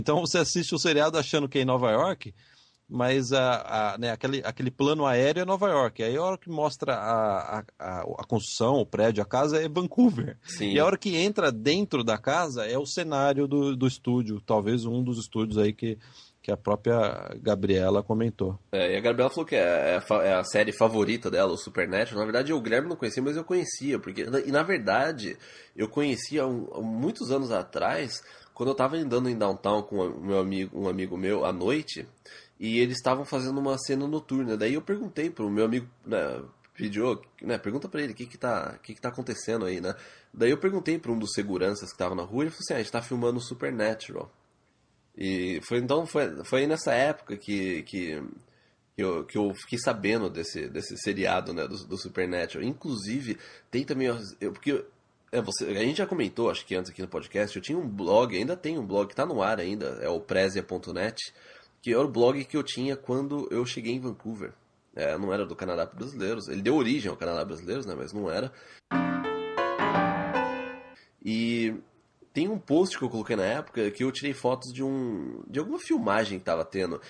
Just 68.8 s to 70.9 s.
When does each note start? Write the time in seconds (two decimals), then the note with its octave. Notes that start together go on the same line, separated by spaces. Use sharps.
68.91 F2 C3 D4
69.24 A4
69.57 F4 B4 C#5 B5 C6
69.79 A1 A2 G#3 B5
69.94 A#1 E2 G2 D5 G5
70.33 C4 B4 A5